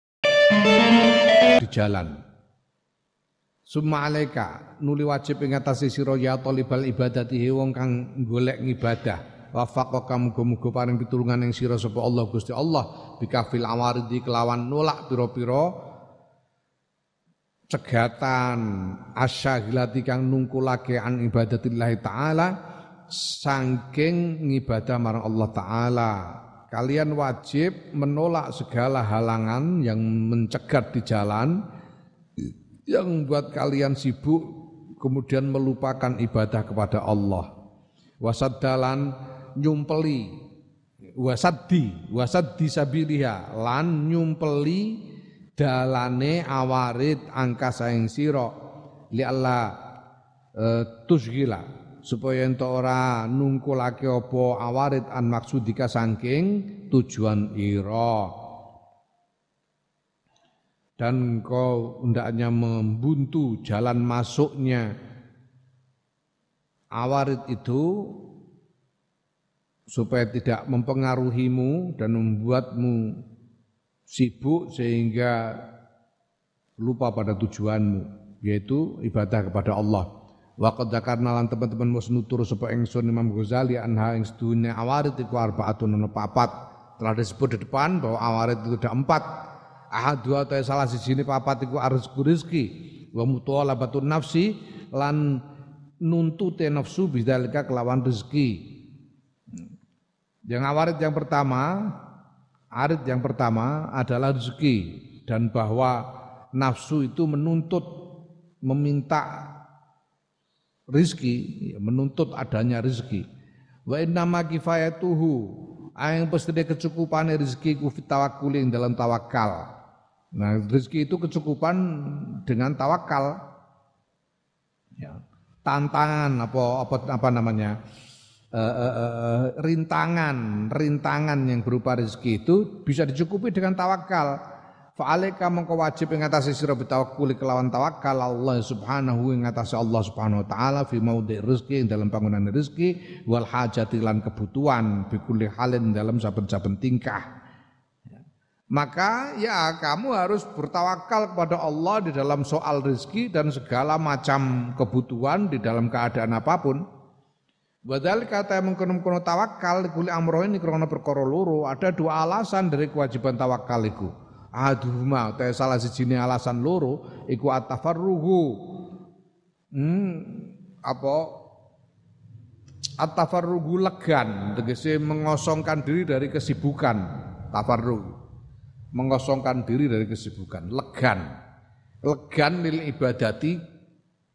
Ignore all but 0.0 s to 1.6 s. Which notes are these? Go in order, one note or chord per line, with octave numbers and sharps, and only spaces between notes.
D5
G#3
A4
A#3
A#3
D5
E5
B3